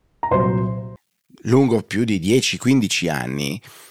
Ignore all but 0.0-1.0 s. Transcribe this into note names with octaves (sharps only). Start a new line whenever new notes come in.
A#5
C2 A#2 F#3 C5 C6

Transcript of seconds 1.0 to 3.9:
lungo più di 10-15 anni,